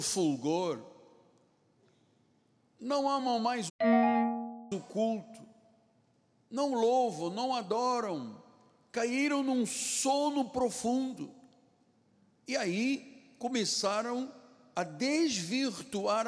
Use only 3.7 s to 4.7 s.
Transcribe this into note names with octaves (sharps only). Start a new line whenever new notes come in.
A#3 E5
F#5
G#5
G#5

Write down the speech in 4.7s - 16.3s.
o culto, não louvam, não adoram, caíram num sono profundo. E aí começaram a desvirtuar